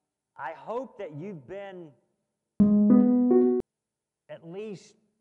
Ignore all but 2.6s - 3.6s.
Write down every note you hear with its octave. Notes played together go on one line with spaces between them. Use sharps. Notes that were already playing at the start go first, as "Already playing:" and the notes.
Already playing: G#3
B3
F#4